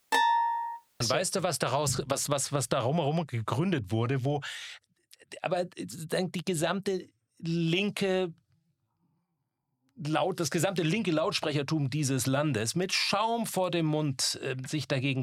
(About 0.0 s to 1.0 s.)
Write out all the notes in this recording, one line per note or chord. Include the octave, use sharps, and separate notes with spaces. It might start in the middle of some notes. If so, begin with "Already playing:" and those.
A5 A#5